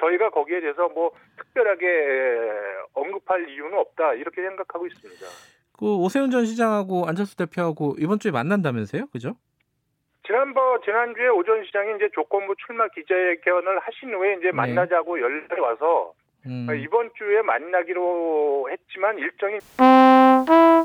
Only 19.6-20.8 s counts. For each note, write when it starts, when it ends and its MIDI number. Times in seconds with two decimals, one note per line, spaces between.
19.81 20.41 60
20.49 20.79 64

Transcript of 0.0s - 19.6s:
저희가 거기에 대해서 뭐 특별하게 언급할 이유는 없다 이렇게 생각하고 있습니다. 그 오세훈 전 시장하고 안철수 대표하고 이번 주에 만난다면서요? 그죠? 지난번 지난주에 오전 시장이 이제 조건부 출마 기자회견을 하신 후에 이제 네. 만나자고 연락이 와서 음, 이번 주에 만나기로 했지만 일정이